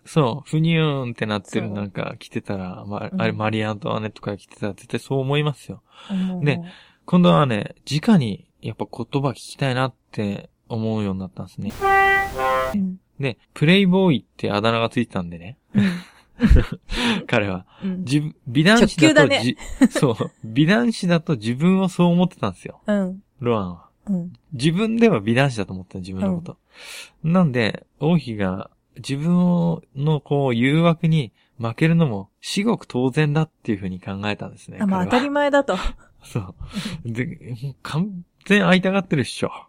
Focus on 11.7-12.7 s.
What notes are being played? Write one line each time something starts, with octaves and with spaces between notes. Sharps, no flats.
G4
C3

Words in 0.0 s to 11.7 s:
そう、ふにゅーんってなってるなんか来てたら、ま、うんあれマリー・アントワネットから来てたら絶対そう思いますよ。思うね。今度はね、直にやっぱ言葉聞きたいなって思うようになったんですね。